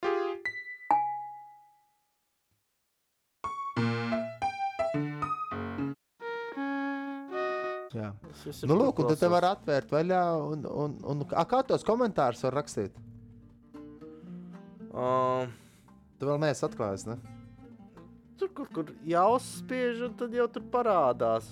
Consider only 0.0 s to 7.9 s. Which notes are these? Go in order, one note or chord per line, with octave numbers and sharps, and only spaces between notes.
F4 G4 G#4
B6
G#5
C#6
A#2
E5
G5
E5
D3
D#6
F#1
C#3
A#4
C#4
F#4 D#5